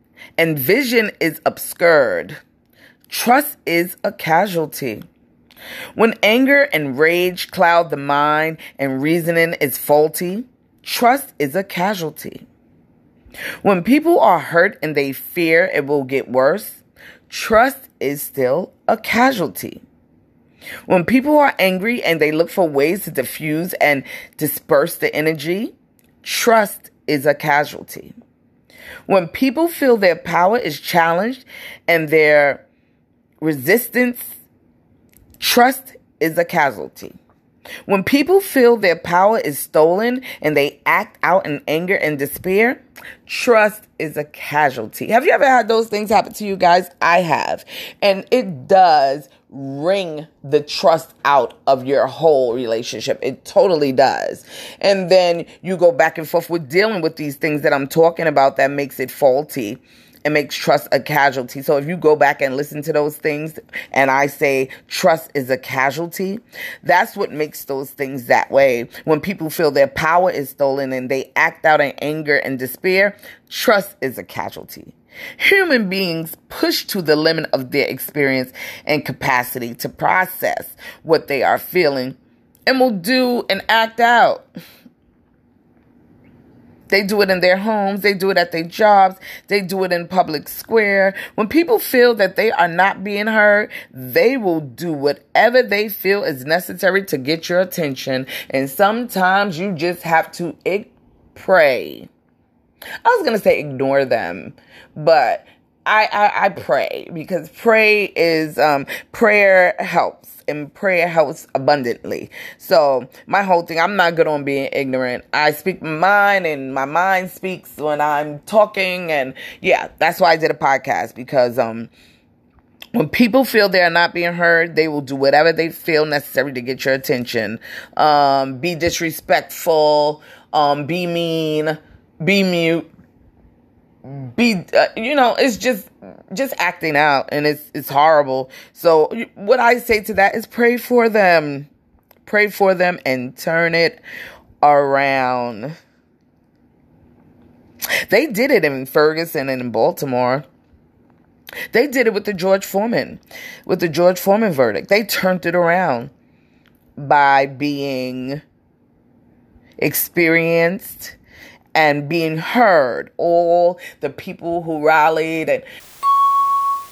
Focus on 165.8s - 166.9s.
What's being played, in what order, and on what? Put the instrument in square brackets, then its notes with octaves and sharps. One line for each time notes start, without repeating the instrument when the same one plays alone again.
[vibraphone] C#6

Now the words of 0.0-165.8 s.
and vision is obscured, trust is a casualty. When anger and rage cloud the mind and reasoning is faulty, Trust is a casualty. When people are hurt and they fear it will get worse, trust is still a casualty. When people are angry and they look for ways to diffuse and disperse the energy, trust is a casualty. When people feel their power is challenged and their resistance, trust is a casualty. When people feel their power is stolen and they act out in anger and despair, trust is a casualty. Have you ever had those things happen to you guys? I have. And it does wring the trust out of your whole relationship. It totally does. And then you go back and forth with dealing with these things that I'm talking about that makes it faulty it makes trust a casualty. So if you go back and listen to those things and I say trust is a casualty, that's what makes those things that way. When people feel their power is stolen and they act out in anger and despair, trust is a casualty. Human beings push to the limit of their experience and capacity to process what they are feeling and will do and act out. They do it in their homes. They do it at their jobs. They do it in public square. When people feel that they are not being heard, they will do whatever they feel is necessary to get your attention. And sometimes you just have to pray. I was going to say ignore them, but I, I, I pray because pray is um, prayer helps and prayer helps abundantly. So my whole thing, I'm not good on being ignorant. I speak my mind and my mind speaks when I'm talking and yeah, that's why I did a podcast because um when people feel they are not being heard, they will do whatever they feel necessary to get your attention. Um, be disrespectful, um, be mean, be mute, be uh, you know it's just just acting out and it's it's horrible. So what i say to that is pray for them. Pray for them and turn it around. They did it in ferguson and in baltimore. They did it with the george foreman with the george foreman verdict. They turned it around by being experienced and being heard. All the people who rallied and,